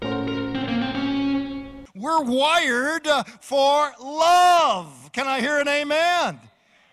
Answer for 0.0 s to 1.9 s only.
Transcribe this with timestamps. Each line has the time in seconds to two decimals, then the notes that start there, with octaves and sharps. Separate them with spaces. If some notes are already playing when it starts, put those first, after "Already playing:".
0.02 A2 A3 C#4 F#4 A#4 C5
0.28 A#4
0.55 C4
0.68 A#3
0.82 C4
0.95 C#4